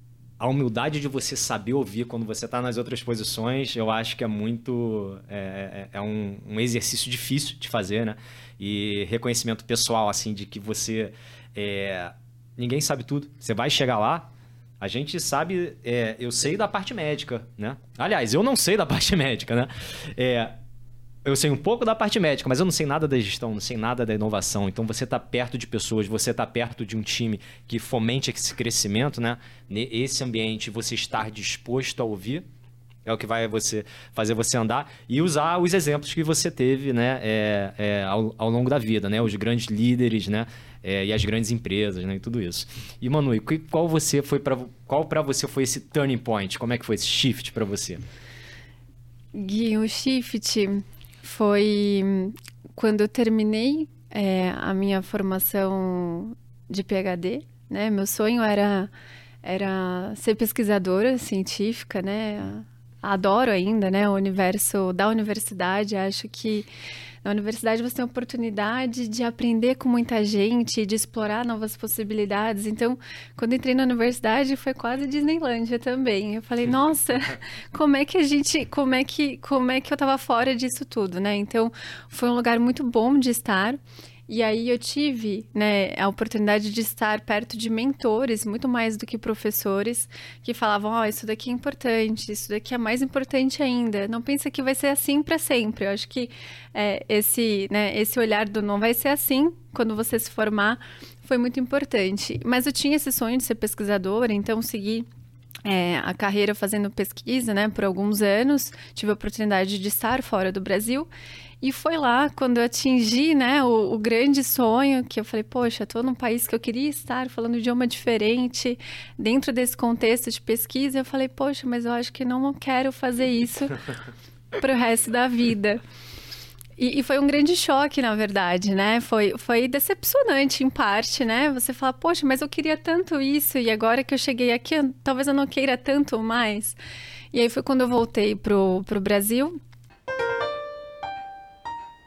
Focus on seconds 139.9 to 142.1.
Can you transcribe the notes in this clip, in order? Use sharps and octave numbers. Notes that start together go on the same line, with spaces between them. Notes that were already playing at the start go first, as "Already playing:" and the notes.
C5
A#4
C5
D5
G5
A#5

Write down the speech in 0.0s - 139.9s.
a humildade de você saber ouvir quando você está nas outras posições, eu acho que é muito é, é, é um, um, exercício difícil de fazer, né? E reconhecimento pessoal, assim, de que você é, ninguém sabe tudo. Você vai chegar lá, a gente sabe, é, eu sei da parte médica, né? Aliás, eu não sei da parte médica, né? É, eu sei um pouco da parte médica, mas eu não sei nada da gestão, não sei nada da inovação. Então você está perto de pessoas, você está perto de um time que fomente esse crescimento, né? Esse ambiente, você estar disposto a ouvir, é o que vai você fazer você andar e usar os exemplos que você teve né, é, é, ao, ao, longo da vida, né? Os grandes líderes, né? É, e as grandes empresas, né? E tudo isso. E Manu, qual você foi para qual para você foi esse turning point? Como é que foi esse shift para você? Gui, o shift foi quando eu terminei é, a minha formação de PhD, né? Meu sonho era era ser pesquisadora científica, né? Adoro ainda, né, o universo da universidade. Acho que na universidade você tem a oportunidade de aprender com muita gente, de explorar novas possibilidades. Então, quando entrei na universidade, foi quase Disneylândia também. Eu falei, nossa, como é que a gente, como é que, como é que eu estava fora disso tudo, né? Então, foi um lugar muito bom de estar. E aí eu tive né, a oportunidade de estar perto de mentores, muito mais do que professores, que falavam: Ó, oh, isso daqui é importante, isso daqui é mais importante ainda. Não pensa que vai ser assim para sempre. Eu acho que é, esse, né, esse olhar do não vai ser assim quando você se formar foi muito importante. Mas eu tinha esse sonho de ser pesquisadora, então segui é, a carreira fazendo pesquisa, né, por alguns anos. Tive a oportunidade de estar fora do Brasil e foi lá quando eu atingi, né, o, o grande sonho, que eu falei, poxa, estou num país que eu queria estar, falando um idioma diferente, dentro desse contexto de pesquisa, eu falei, poxa, mas eu acho que não quero fazer isso para o resto da vida. E, e, foi um grande choque, na verdade, né? Foi, foi decepcionante em parte, né? Você fala, poxa, mas eu queria tanto isso e agora que eu cheguei aqui, talvez eu não queira tanto mais. E aí foi quando eu voltei pro, pro Brasil